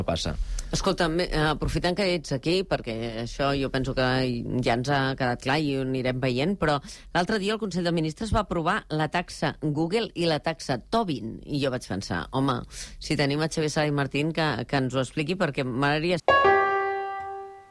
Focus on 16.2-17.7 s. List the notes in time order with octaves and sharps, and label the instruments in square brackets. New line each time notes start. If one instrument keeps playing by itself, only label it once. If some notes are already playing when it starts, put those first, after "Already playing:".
[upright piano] C#5
G4